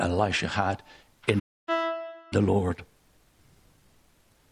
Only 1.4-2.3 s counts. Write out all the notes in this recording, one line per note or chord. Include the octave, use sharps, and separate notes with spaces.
E4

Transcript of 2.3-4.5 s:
the Lord.